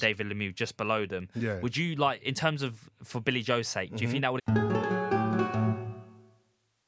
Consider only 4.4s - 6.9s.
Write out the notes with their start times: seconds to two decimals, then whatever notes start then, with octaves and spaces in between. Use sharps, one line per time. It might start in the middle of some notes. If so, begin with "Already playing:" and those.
4.48 A2
4.56 G#4
4.70 F#3 A4
4.83 G#4
4.91 F#3
5.11 A2 G4
5.33 F#3
5.39 F#4
5.54 A2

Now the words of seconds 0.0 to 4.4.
David Lemieux just below them, Yeah. Mm-hmm. would you like in terms of for Billy Joe's sake, do you think that would